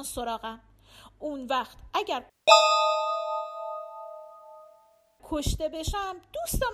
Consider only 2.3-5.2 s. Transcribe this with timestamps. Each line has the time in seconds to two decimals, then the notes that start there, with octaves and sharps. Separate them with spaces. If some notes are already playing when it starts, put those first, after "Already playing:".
2.48 D#5 E5 A5 D#6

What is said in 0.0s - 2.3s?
سراغم. اون وقت اگر